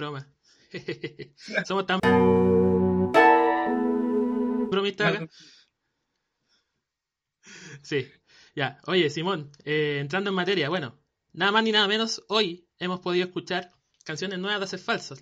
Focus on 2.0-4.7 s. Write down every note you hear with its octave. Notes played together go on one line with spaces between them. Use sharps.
F#2 B2 F#3 A#4
E4 A4 A#4 D5 F#5 A#5 B5
A3 B3 G#4